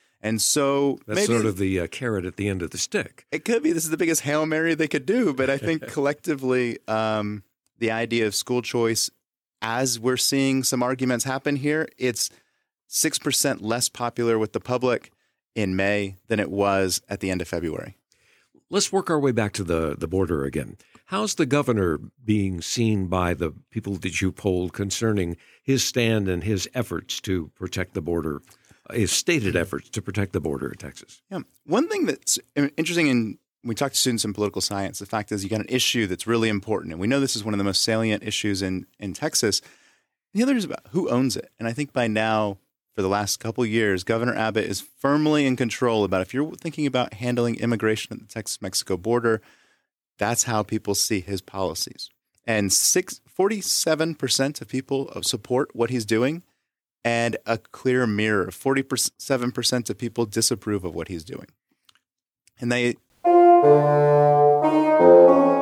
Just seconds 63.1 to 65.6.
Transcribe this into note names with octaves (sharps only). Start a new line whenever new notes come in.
F4
D3
D#4
F2
C#4